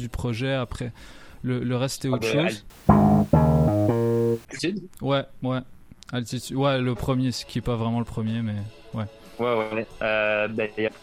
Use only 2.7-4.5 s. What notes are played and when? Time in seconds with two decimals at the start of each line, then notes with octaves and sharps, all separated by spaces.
2.88 G#1 D2 G#3
3.33 D#2 C#3
3.67 G#2
3.88 A#2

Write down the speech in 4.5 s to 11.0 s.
Altitude Ouais, ouais. Altitude. Ouais, le premier, ce qui est pas vraiment le premier, mais ouais. Ouais, ouais. Euh, ben,